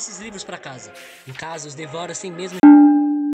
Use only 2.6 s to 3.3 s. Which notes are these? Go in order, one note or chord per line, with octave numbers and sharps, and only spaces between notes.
D4